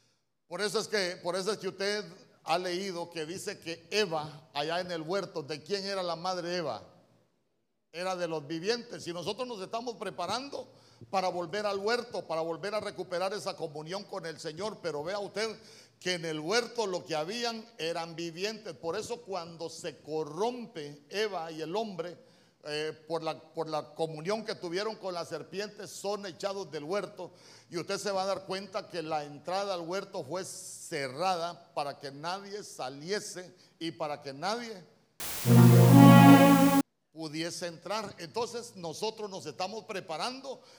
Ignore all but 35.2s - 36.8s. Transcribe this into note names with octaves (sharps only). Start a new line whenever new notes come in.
B2 F3 A#3
C#4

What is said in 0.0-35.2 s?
Por eso es que, por eso es que usted ha leído que dice que Eva, allá en el huerto, ¿de quién era la madre Eva? Era de los vivientes. Y nosotros nos estamos preparando para volver al huerto, para volver a recuperar esa comunión con el Señor. Pero vea usted que en el huerto lo que habían eran vivientes. Por eso cuando se corrompe Eva y el hombre, eh, por, la, por la comunión que tuvieron con las serpientes, son echados del huerto. Y usted se va a dar cuenta que la entrada al huerto fue cerrada para que nadie saliese y para que nadie